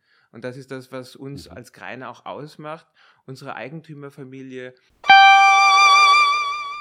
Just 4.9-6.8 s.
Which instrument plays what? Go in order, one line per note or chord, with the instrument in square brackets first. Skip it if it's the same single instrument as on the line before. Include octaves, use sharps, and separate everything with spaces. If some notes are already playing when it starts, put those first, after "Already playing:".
[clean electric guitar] G5 [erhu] D6